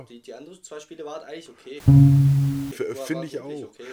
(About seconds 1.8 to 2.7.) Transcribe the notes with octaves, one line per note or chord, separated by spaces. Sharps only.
C#3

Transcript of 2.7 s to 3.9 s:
Finde ich auch. Okay.